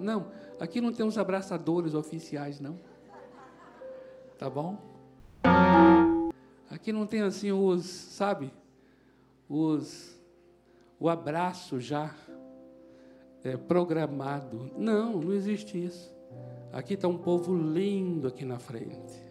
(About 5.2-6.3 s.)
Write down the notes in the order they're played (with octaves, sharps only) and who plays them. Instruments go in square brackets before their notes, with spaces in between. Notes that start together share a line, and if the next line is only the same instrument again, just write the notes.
[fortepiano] F2 [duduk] F#3 [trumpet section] A#3 A#4 A5 [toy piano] C5
[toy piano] E4 G#5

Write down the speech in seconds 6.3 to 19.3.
Aqui não tem assim os, sabe? Os o abraço já é, programado. Não, não existe isso. Aqui está um povo lindo aqui na frente.